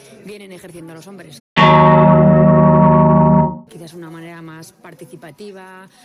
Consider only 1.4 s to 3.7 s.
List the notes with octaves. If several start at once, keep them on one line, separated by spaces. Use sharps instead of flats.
D#2 F#3